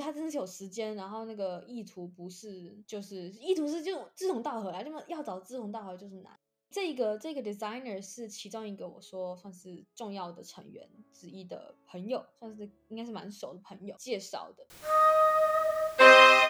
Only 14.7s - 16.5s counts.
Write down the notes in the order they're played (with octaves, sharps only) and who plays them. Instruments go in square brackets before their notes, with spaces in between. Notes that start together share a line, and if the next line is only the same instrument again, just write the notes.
[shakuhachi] D#5
[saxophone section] C4 G4 C5 [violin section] D#5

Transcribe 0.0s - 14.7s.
他真的是有时间，然后那个意图不是就是意图是就志同道合啊，就要找志同道合就是难。这个这个 designer 是其中一个我说算是重要的成员之一的朋友，算是应该是蛮熟的朋友介绍的。